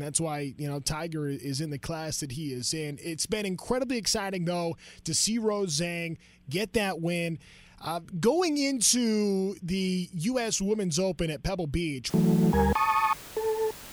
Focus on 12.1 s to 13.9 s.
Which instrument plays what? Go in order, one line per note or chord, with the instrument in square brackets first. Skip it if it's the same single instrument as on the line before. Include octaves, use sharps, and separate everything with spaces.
[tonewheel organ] E3 F#3 A3
D2 G3 A#4 G#5
A5 C#6 D#6
A4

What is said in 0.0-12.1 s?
that's why you know Tiger is in the class that he is in. It's been incredibly exciting though to see Rose Zhang get that win. Uh, going into the U.S. Women's Open at Pebble Beach,